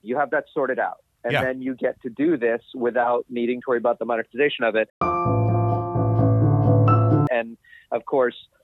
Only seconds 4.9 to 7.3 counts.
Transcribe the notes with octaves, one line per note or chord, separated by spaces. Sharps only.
F3 D6
A1
F3
F3
A1
A1
D3
A1
F3 E6
D3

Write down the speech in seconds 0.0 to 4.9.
You have that sorted out, and Yeah. then you get to do this without needing to worry about the monetization of it.